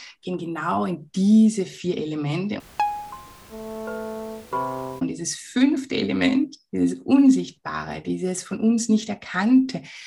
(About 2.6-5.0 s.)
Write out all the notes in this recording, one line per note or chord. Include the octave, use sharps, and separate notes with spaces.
G#5
C6
A3
B4
C3 G4 B4 B5